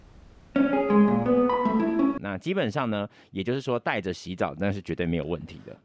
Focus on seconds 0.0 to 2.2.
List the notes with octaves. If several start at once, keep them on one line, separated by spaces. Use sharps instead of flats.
C#4
G#4
G#3
A#2
B3
B5
A3
E4
C#4